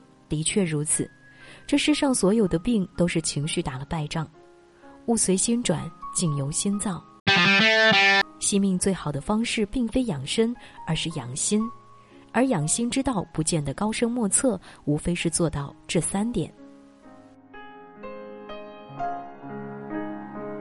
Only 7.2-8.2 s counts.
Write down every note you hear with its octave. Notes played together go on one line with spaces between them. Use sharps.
G3
F3
G3
A3
G3